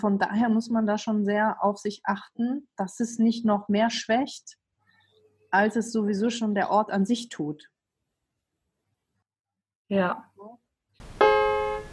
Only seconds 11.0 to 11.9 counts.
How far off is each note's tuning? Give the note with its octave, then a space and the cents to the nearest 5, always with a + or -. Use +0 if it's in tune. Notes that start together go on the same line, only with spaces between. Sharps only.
G#4 +30 C5 +35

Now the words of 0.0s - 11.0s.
von daher muss man da schon sehr auf sich achten, dass es nicht noch mehr schwächt, als es sowieso schon der Ort an sich tut. Ja.